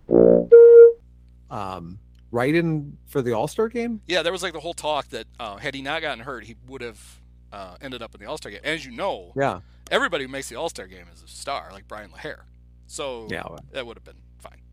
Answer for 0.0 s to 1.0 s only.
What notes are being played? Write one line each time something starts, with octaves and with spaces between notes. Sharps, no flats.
A#1
A#4